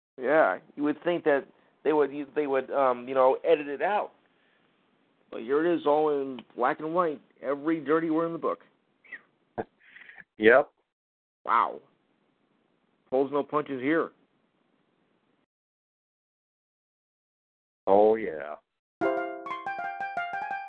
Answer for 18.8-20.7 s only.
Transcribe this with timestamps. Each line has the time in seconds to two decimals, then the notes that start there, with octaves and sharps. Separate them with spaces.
19.01 E4 G4 C5 F5
19.17 F5
19.46 C#6
19.51 C6
19.66 G5
19.79 F5
19.84 G5
20.00 G5
20.17 F5
20.33 G5
20.42 G#5
20.51 G5